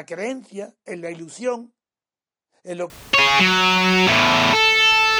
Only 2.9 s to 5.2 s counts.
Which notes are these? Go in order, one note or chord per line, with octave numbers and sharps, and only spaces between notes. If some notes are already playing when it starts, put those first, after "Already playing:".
G#4 C#5
F#3
E2 A2
A4